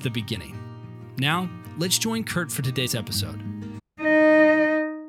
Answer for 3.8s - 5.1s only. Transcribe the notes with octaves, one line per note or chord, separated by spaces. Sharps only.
D#4 D#5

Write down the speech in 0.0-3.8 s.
the Beginning. Now, let's join Kurt for today's episode.